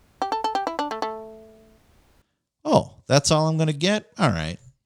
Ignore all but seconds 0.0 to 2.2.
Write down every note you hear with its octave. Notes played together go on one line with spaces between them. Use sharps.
G4
A4
A4
G4
E4
D4
A3
A3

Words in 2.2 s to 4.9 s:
Oh, that's all I'm going to get? All right.